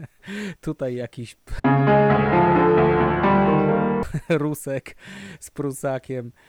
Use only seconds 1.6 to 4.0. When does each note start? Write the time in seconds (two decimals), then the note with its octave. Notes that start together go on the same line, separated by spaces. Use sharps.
1.64 C#3
1.87 G#3
2.10 D2
2.32 F3
2.55 D3
2.77 D2
3.00 D2
3.23 G3
3.46 D#3
3.69 A#3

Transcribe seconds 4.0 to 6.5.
Rusek z Prusakiem.